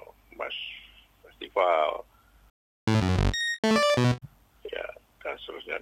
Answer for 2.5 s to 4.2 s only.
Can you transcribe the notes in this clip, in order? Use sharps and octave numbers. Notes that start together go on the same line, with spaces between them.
A2
F#2
G1
A#6
A3
D5
B2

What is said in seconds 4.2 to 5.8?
ya dan seterusnya